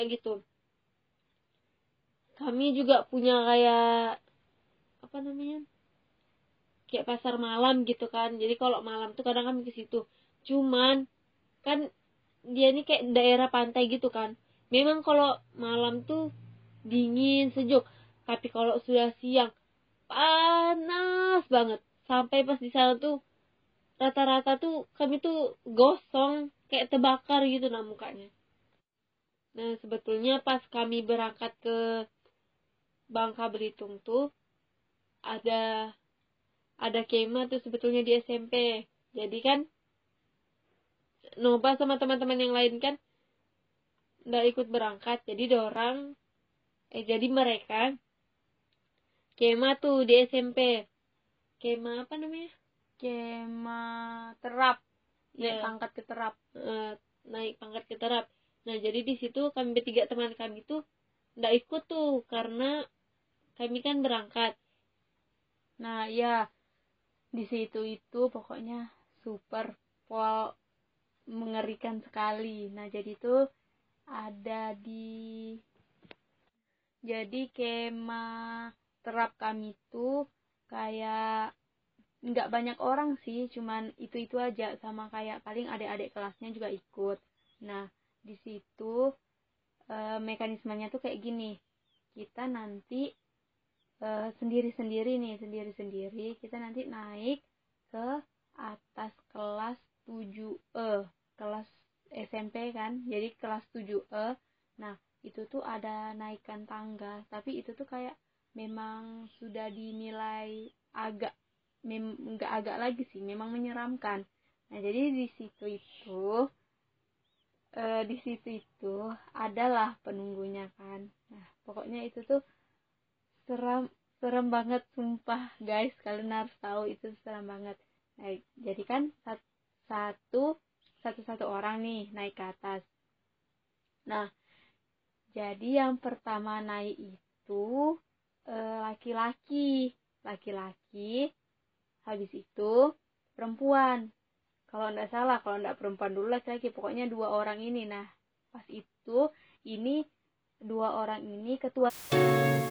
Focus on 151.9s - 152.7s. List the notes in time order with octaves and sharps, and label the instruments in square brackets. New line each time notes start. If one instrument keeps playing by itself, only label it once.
[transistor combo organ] A#2 C#3 [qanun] D#4 F#4 A4 [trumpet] C#5 [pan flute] F5